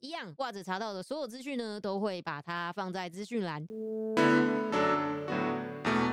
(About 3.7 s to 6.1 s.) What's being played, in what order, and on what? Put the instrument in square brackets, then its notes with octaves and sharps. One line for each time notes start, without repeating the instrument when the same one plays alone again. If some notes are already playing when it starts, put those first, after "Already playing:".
Already playing: [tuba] A3
[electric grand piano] D3 B3 E4
[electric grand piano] F#2 F#3 D4 A4 [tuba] D3
[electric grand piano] A2 F#3 B3 F#4 [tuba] D3
[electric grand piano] E2 B2 A3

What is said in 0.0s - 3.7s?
一样，袜子查到的所有资讯呢，都会把它放在资讯栏。